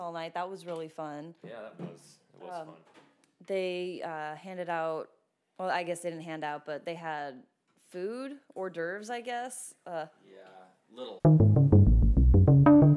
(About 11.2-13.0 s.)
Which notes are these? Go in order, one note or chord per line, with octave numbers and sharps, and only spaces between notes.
D#3
G#2
C#3
G2
A1
G#1
B1
F#2
C#3
D4
D3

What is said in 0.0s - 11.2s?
all night. That was really fun. Yeah, that was it was Um, fun. They uh, handed out. Well, I guess they didn't hand out, but they had food, hors d'oeuvres, I guess. Uh, Yeah. Little